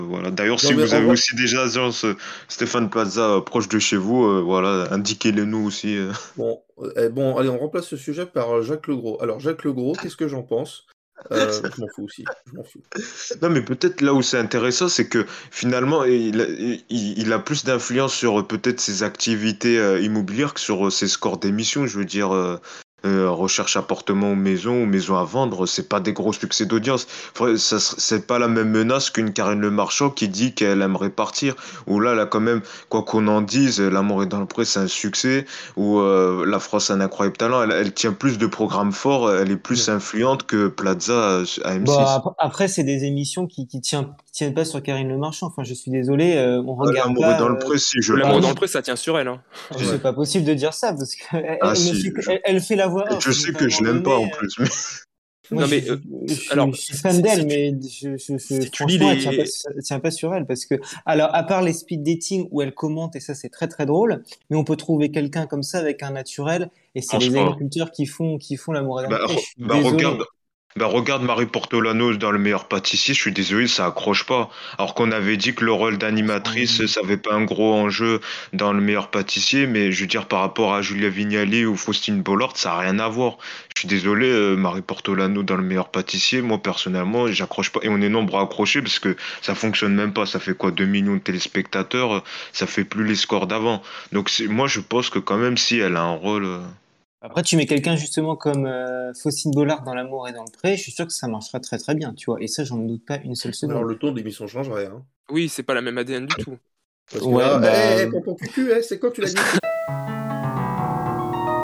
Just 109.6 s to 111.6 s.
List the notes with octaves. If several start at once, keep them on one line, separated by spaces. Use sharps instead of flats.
E5
C#3
A3
C#4
C3
B1
D#1
A#2
C#6
A#5
D#5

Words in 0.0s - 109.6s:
Voilà. D'ailleurs, si vous avez aussi des agences Stéphane Plaza proches de chez vous, voilà, indiquez-les nous aussi. Bon, eh, bon, allez, on remplace ce sujet par Jacques Legros. Alors, Jacques Legros, qu'est-ce que j'en pense? Euh, je m'en fous aussi. Je m'en fous. Non, mais peut-être là où c'est intéressant, c'est que finalement, il a, il, il a plus d'influence sur peut-être ses activités euh, immobilières que sur euh, ses scores d'émission. Je veux dire, euh, euh, recherche appartement ou maison ou maison à vendre, c'est pas des gros succès d'audience. C'est pas la même menace qu'une Karine Le Marchand qui dit qu'elle aimerait partir. Ou là, là, quand même, quoi qu'on en dise, L'amour est dans le pré, c'est un succès. Ou euh, La France a un incroyable talent. Elle, elle tient plus de programmes forts, elle est plus influente que Plaza euh, à M6. Bon, après, c'est des émissions qui, qui, tiennent, qui tiennent pas sur Karine Le Marchand. Enfin, je suis désolé, euh, on regarde L'amour est dans le pré, si je L'amour dans le pré, ça tient sur elle. Hein. C'est Ouais. pas possible de dire ça parce que elle, Ah, elle si, ne fait, que- je- elle, elle fait la voix. Et off, je sais que je l'aime pas en plus. Mais... Moi, Non, mais, je, euh, je, je, alors, je suis fan d'elle, mais je, je, je, si tu lis franchement, elle les- tient pas, sur- elle tient pas sur elle parce que, alors, à part les speed dating où elle commente et ça, c'est très très drôle, mais on peut trouver quelqu'un comme ça avec un naturel et c'est les Franchement. agriculteurs qui font, qui font l'amour et Bah, bah, regarde, bah, regarde Marie Portolano dans Le meilleur pâtissier, je suis désolé, ça accroche pas. Alors qu'on avait dit que le rôle d'animatrice, ça avait pas un gros enjeu dans Le meilleur pâtissier, mais je veux dire, par rapport à Julia Vignali ou Faustine Bollard, ça a rien à voir. Je suis désolé, euh, Marie Portolano dans Le meilleur pâtissier, moi personnellement, j'accroche pas. Et on est nombreux à accrocher parce que ça fonctionne même pas. Ça fait quoi, 2 millions de téléspectateurs, euh, ça fait plus les scores d'avant. Donc moi, je pense que quand même, si elle a un rôle. euh, Après, tu mets quelqu'un justement comme euh, Faustine Bollard dans l'amour et dans le pré, je suis sûr que ça marchera très très bien, tu vois. Et ça, j'en doute pas une seule seconde. Alors le ton de l'émission changerait. Hein. Oui, c'est pas la même ADN du tout. Parce que Ouais, là, bah, eh, eh, cucu, eh, c'est quand tu l'as mis C'est